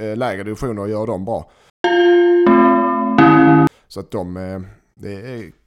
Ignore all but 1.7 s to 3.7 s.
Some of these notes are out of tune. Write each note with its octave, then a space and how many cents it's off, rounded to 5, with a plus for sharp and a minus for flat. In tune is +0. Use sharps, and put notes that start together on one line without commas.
F4 +0 F5 +0
A3 +0 C4 +0
D#3 -40 C#4 -25 E4 +0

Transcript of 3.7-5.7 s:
Så att de, det är,